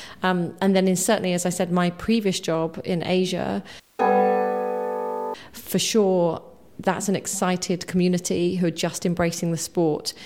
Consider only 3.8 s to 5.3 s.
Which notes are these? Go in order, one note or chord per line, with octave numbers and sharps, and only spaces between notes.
G3 B3 A4 G#5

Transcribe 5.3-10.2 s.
for sure, that's an excited community who are just embracing the sport.